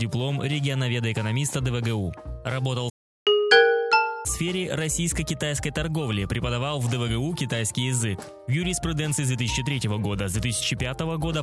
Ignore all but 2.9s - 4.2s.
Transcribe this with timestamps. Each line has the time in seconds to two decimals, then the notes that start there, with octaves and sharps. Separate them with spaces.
3.27 G#4
3.51 A#4 G5 F#6 G#6
3.92 A5 F6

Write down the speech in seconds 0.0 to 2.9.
диплом регионоведа-экономиста ДВГУ. Работал